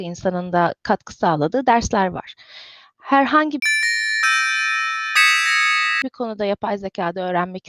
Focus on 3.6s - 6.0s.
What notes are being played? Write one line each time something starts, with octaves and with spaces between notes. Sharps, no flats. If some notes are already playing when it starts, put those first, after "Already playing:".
A6 D7
A#6
E6 G6 D#7
D#6 G6 G#6 B6 C#7 E7
A#6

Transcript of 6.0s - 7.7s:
bir konuda yapay zekâda öğrenmek